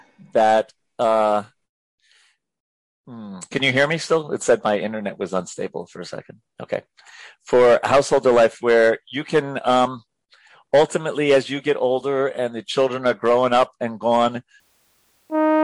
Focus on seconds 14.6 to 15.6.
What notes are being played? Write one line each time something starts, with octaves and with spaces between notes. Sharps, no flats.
D#4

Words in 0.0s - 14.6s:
that uh, Hmm. Can you hear me still? It said my internet was unstable for a second. Okay. For householder life where you can, um, ultimately, as you get older and the children are growing up and gone,